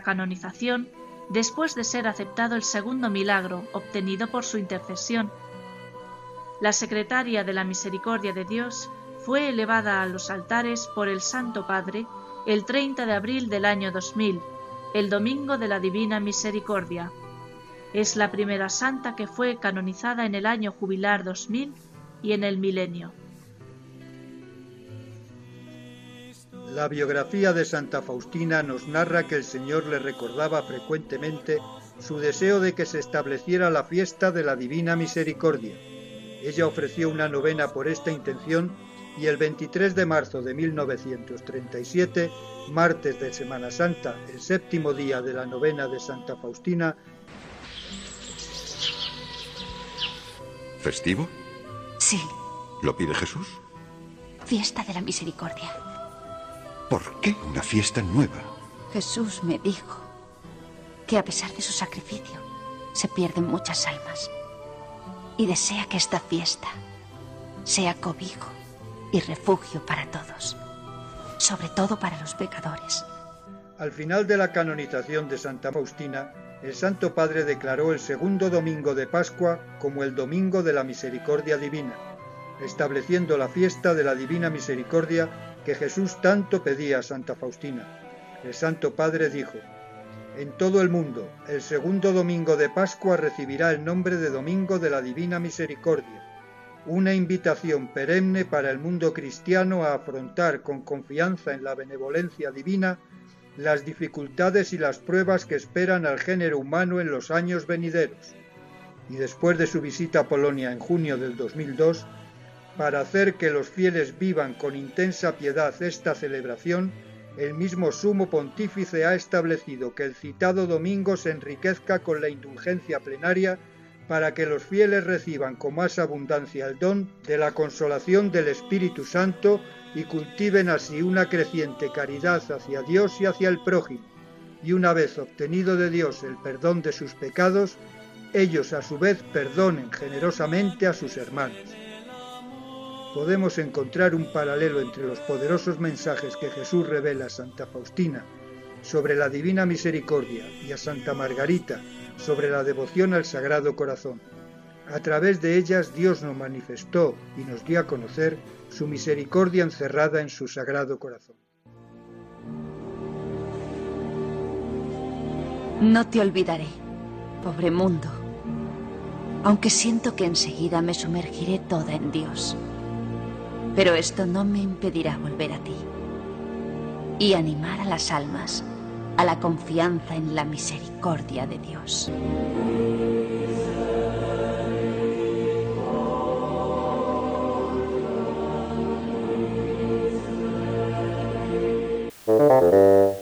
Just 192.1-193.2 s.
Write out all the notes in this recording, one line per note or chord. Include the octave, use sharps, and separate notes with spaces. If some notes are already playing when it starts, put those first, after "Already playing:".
A2
D3
C3
F2
G2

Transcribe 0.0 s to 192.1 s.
canonización después de ser aceptado el segundo milagro obtenido por su intercesión. La secretaria de la Misericordia de Dios fue elevada a los altares por el Santo Padre el 30 de abril del año 2000, el Domingo de la Divina Misericordia. Es la primera santa que fue canonizada en el año jubilar 2000 y en el milenio. La biografía de Santa Faustina nos narra que el Señor le recordaba frecuentemente su deseo de que se estableciera la fiesta de la Divina Misericordia. Ella ofreció una novena por esta intención y el 23 de marzo de 1937, martes de Semana Santa, el séptimo día de la novena de Santa Faustina, ¿Festivo? Sí. ¿Lo pide Jesús? Fiesta de la misericordia. ¿Por qué una fiesta nueva? Jesús me dijo que a pesar de su sacrificio se pierden muchas almas y desea que esta fiesta sea cobijo y refugio para todos, sobre todo para los pecadores. Al final de la canonización de Santa Faustina, el Santo Padre declaró el segundo domingo de Pascua como el Domingo de la Misericordia Divina, estableciendo la fiesta de la Divina Misericordia que Jesús tanto pedía a Santa Faustina. El Santo Padre dijo, En todo el mundo, el segundo domingo de Pascua recibirá el nombre de Domingo de la Divina Misericordia, una invitación perenne para el mundo cristiano a afrontar con confianza en la benevolencia divina las dificultades y las pruebas que esperan al género humano en los años venideros, y después de su visita a Polonia en junio del 2002, para hacer que los fieles vivan con intensa piedad esta celebración, el mismo sumo pontífice ha establecido que el citado domingo se enriquezca con la indulgencia plenaria para que los fieles reciban con más abundancia el don de la consolación del Espíritu Santo y cultiven así una creciente caridad hacia Dios y hacia el prójimo, y una vez obtenido de Dios el perdón de sus pecados, ellos a su vez perdonen generosamente a sus hermanos. Podemos encontrar un paralelo entre los poderosos mensajes que Jesús revela a Santa Faustina sobre la divina misericordia y a Santa Margarita sobre la devoción al Sagrado Corazón. A través de ellas Dios nos manifestó y nos dio a conocer su misericordia encerrada en su sagrado corazón. No te olvidaré, pobre mundo. aunque siento que enseguida me sumergiré toda en Dios. Pero esto no me impedirá volver a ti y animar a las almas a la confianza en la misericordia de Dios.